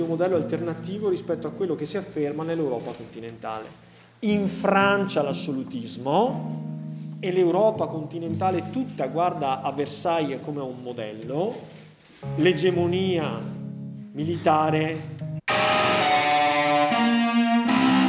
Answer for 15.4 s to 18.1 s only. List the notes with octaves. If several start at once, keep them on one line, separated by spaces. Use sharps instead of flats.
F#4 G#4 A4 C#5 D#5 G5
D4 F#5
A#3
C4 E4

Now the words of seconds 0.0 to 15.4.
un modello alternativo rispetto a quello che si afferma nell'Europa continentale. In Francia l'assolutismo e l'Europa continentale tutta guarda a Versailles come a un modello, l'egemonia militare,